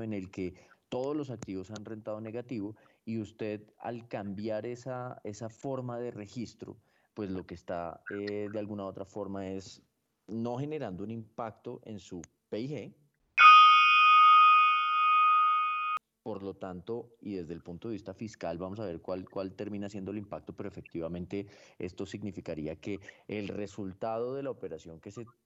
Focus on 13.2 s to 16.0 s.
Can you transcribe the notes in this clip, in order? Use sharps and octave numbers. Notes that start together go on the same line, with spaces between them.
D#6 F6 F#6 C#7 D#7